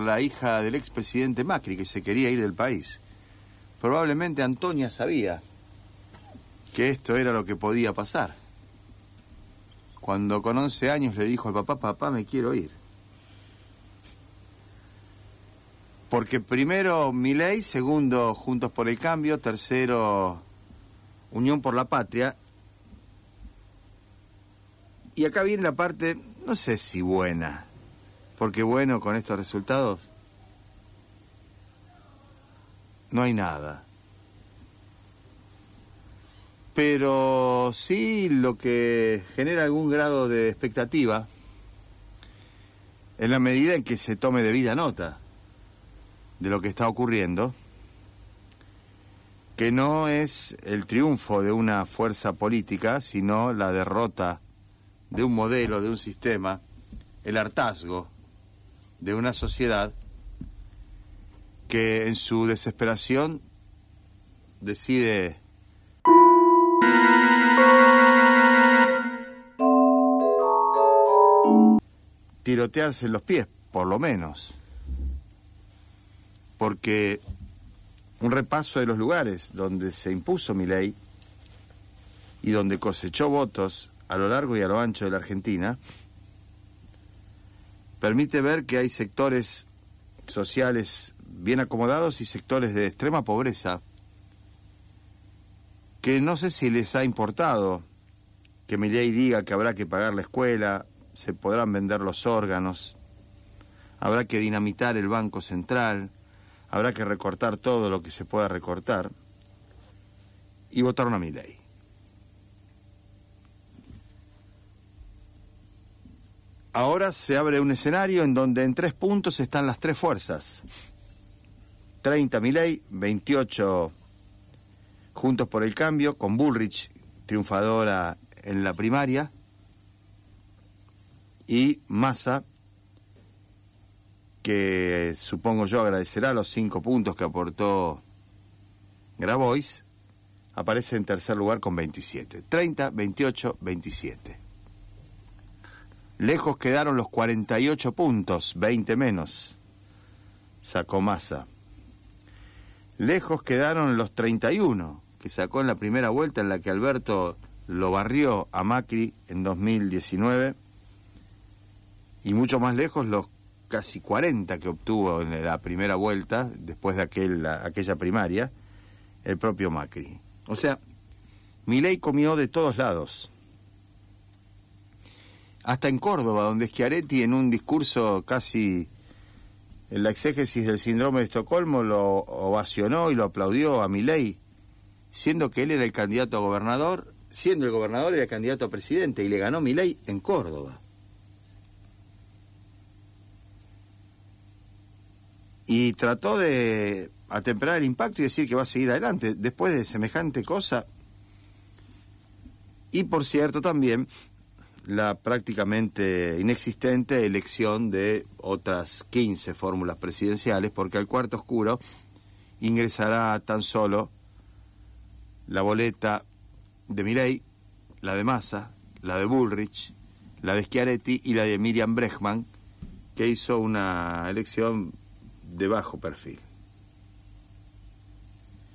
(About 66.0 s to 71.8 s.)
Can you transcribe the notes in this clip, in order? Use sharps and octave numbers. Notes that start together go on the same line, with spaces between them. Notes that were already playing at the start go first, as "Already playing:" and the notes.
E4 F4 B5
A#3 B3
C5 C#6
C4 A4 D5 E5 F#5 C6
G#4 B4 E5 C6
A5 A#5 C#6 D#6
G#4 A4 C#5 E5 A5 D#6
G#4 A4 D5 G5 A#5 B5
A3 C#4 D#4 E4 F#5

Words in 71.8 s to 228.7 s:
tirotearse en los pies, por lo menos. Porque un repaso de los lugares donde se impuso mi ley y donde cosechó votos a lo largo y a lo ancho de la Argentina, permite ver que hay sectores sociales bien acomodados y sectores de extrema pobreza que no sé si les ha importado que ley diga que habrá que pagar la escuela, se podrán vender los órganos, habrá que dinamitar el Banco Central, habrá que recortar todo lo que se pueda recortar, y votaron a mi ley. Ahora se abre un escenario en donde en tres puntos están las tres fuerzas. 30 Milei, 28 Juntos por el Cambio, con Bullrich triunfadora en la primaria, y Massa, que supongo yo agradecerá los cinco puntos que aportó Grabois, aparece en tercer lugar con 27. 30, 28, 27. Lejos quedaron los 48 puntos, 20 menos. Sacó Massa. Lejos quedaron los 31 que sacó en la primera vuelta en la que Alberto lo barrió a Macri en 2019. Y mucho más lejos los casi 40 que obtuvo en la primera vuelta, después de aquel, aquella primaria, el propio Macri. O sea, ley comió de todos lados hasta en Córdoba, donde Schiaretti en un discurso casi en la exégesis del síndrome de Estocolmo lo ovacionó y lo aplaudió a Milei, siendo que él era el candidato a gobernador, siendo el gobernador era el candidato a presidente y le ganó Milei en Córdoba. Y trató de atemperar el impacto y decir que va a seguir adelante. Después de semejante cosa, y por cierto también la prácticamente inexistente elección de otras 15 fórmulas presidenciales, porque al cuarto oscuro ingresará tan solo la boleta de Milei, la de Massa, la de Bullrich, la de Schiaretti y la de Miriam Brechman, que hizo una elección de bajo perfil.